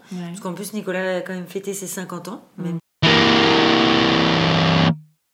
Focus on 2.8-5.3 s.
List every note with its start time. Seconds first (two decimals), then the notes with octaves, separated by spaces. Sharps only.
3.03 E3 A#3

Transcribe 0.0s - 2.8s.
Parce qu'en plus, Nicolas a quand même fêté ses 50 ans, même mmh.